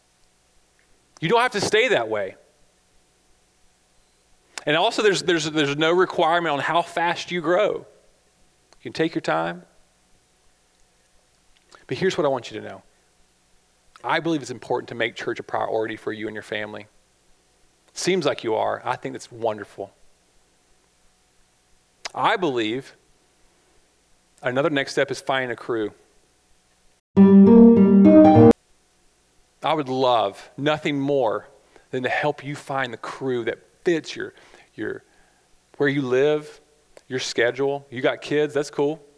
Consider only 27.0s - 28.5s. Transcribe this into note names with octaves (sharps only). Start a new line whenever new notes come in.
G3
A#3
G3
D#4
G5
A#2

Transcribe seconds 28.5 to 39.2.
I would love nothing more than to help you find the crew that fits your, your where you live, your schedule. You got kids, that's cool.